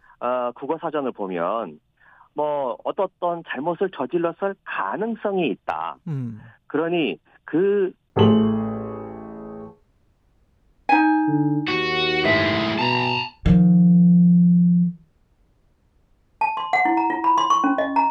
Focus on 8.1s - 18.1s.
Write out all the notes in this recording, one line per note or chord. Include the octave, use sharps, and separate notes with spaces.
A1 A3 G#4 C6 F#7
D#4 G#5
D3
D#2 F#4
A2 G#3 E5
B2 A5 A#5
D#3 F3
A5
C6
F#5
E4
A#5
F4
B5
C6
C#6
C#4
D#5
A#5